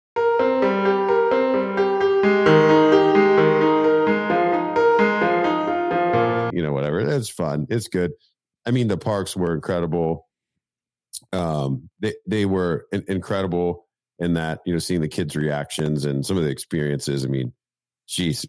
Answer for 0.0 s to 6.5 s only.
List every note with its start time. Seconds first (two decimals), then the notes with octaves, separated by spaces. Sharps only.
0.16 A#4
0.39 C4
0.62 G3
0.85 G4
1.08 A#4
1.31 C4
1.54 G3
1.77 G4
2.01 G4
2.23 G#3
2.46 D#3
2.69 D#4
2.92 G4
3.15 G#3
3.37 D#3
3.61 D#4
3.84 A#4
4.07 G#3
4.30 F3
4.52 D#4
4.76 A#4
4.99 G#3
5.21 F3
5.44 D#4
5.67 F4
5.91 F3
6.13 A#2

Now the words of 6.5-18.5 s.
you know whatever. It's fun. It's good. I mean, the parks were incredible. Um, they they were in- incredible in that you know seeing the kids' reactions and some of the experiences. I mean, geez,